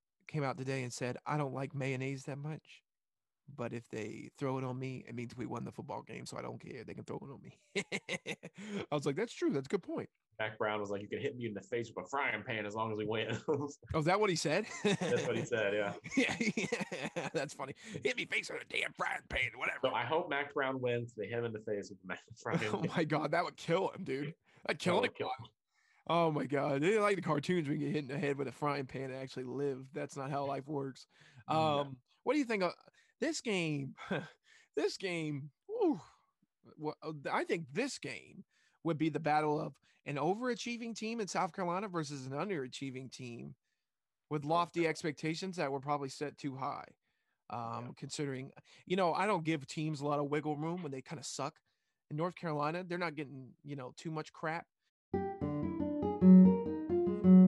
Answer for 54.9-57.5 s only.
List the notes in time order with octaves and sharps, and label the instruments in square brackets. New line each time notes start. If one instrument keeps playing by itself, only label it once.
[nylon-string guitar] G4
D3
E4
D4
G#4
F#3
A#4
D#4
F4
G#3
F#3